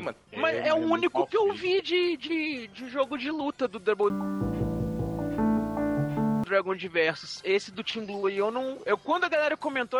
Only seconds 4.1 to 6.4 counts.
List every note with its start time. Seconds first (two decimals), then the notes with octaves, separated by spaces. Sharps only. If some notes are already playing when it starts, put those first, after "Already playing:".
Already playing: G3 D4 G4
4.21 D4
4.41 A1
4.60 A1
4.80 A1
4.99 A1
5.19 D4
5.38 A3
5.57 A3
5.77 D4
5.97 D3
6.17 A3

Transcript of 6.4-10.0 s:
Dragon de Versus. Esse do Team Blue aí, eu não. Eu, quando a galera comentou,